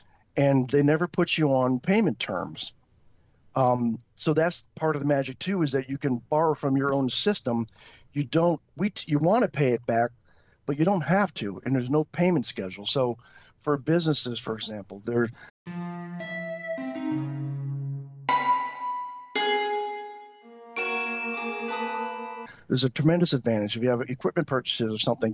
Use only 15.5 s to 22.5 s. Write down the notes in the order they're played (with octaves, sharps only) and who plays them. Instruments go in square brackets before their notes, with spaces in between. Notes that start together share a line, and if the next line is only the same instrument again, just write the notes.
[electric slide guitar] F3
E5
C4
D#4
C#3
[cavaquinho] B5
G#4
[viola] A#3
[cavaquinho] F#4 A#4 C#5 [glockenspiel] D7 E7
[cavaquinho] G#4 D6
B4 A5 D#6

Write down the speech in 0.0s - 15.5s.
and they never put you on payment terms. Um, so that's part of the magic too, is that you can borrow from your own system. You don't we you want to pay it back, but you don't have to, and there's no payment schedule. So for businesses, for example, there